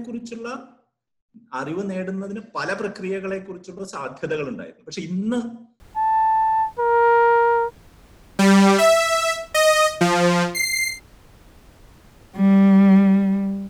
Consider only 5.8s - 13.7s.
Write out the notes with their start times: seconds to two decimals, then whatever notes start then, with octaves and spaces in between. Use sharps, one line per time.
5.97 A5
6.79 A#4
8.39 G3
8.78 E5
9.54 D#5
10.01 F3
10.55 C7
12.37 G3